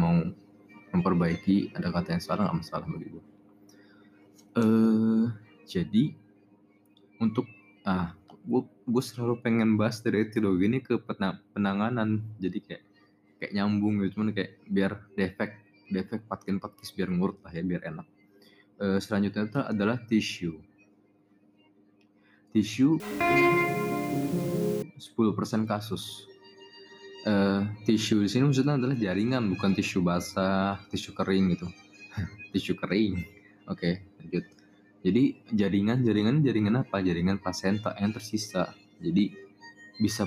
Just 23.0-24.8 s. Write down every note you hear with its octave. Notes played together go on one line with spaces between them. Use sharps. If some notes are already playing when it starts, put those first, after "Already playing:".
Already playing: G#3
D4
F4
C#3
F3
G#3
D4
C#3
F3
G#3